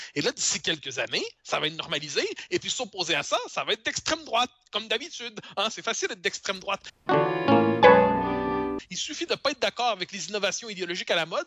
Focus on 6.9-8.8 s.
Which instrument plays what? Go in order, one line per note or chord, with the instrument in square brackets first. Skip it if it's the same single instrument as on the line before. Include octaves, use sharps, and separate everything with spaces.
[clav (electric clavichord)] D3 D4 F#4 [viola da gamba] E3 F4 C#5
[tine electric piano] A2 [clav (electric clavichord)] A#3 C#4
[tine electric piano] B1 A5 [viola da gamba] F#2 G#3 G#4 [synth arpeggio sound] B4 C#5 G#5
[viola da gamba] B3 D4 G4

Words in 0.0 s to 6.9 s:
Et là, d'ici quelques années, ça va être normalisé. Et puis s'opposer à ça, ça va être d'extrême droite, comme d'habitude. Hein, c'est facile d'être d'extrême droite.